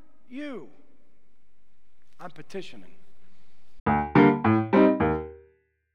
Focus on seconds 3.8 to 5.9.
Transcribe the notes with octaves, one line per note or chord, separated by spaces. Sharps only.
D2
D3 G3 A#3
A2
G3 C4 D#4
D#2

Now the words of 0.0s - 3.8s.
you. I'm petitioning.